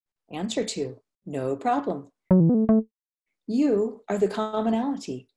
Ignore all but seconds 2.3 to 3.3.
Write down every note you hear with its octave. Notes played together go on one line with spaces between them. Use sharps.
F#3
E3
B3
A3
A3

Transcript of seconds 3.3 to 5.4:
You are the commonality.